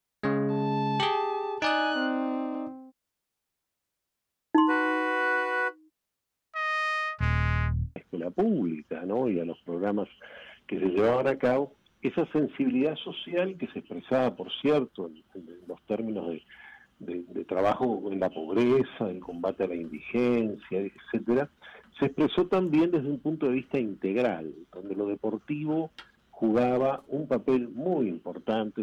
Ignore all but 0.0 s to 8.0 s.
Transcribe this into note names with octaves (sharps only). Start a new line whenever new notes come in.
C#3 G#3
A5
G4 G#4
D#4 D5 G#5 D#6 F#6
C4
D#4 C6
F#4 B4
D#5
D#1 G#3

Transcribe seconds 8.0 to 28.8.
escuela pública ¿no? y a los programas que se llevaban a cabo esa sensibilidad social que se expresaba por cierto en, los términos de, de, trabajo en la pobreza el combate a la indigencia etcétera se expresó también desde un punto de vista integral donde lo deportivo jugaba un papel muy importante